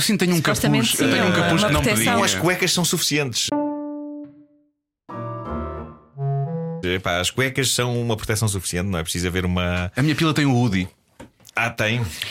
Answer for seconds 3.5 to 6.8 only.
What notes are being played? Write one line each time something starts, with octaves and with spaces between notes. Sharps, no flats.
D4
A#2 F#3 D#4 E4 A#5 D6
D#2 F4 C5 D5 E5
C#3
E3